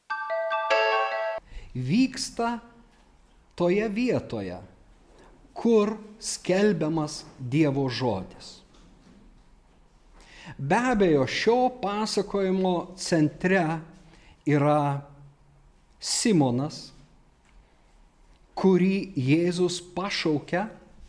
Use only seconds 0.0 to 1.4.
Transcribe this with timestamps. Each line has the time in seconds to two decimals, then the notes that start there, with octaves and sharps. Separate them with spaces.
0.10 A5 D6 G6
0.30 E5
0.51 A5 D6 G6
0.70 A4 C#5 E5
0.92 G5 C#6 G6
1.12 E5